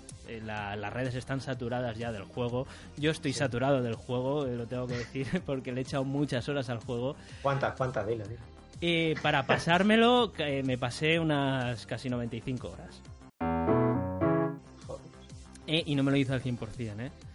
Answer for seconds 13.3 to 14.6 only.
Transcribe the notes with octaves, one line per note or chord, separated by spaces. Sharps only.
E2
B2 A3 E4
F#2
C#3 E3 C#4 E4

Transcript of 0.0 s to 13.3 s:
eh, la- las redes están saturadas ya del juego. Yo estoy saturado del juego, eh, lo tengo que decir, porque le he echado muchas horas al juego. ¿Cuántas? ¿Cuántas? Dilo, dilo. Y para pasármelo, eh, me pasé unas casi 95 horas.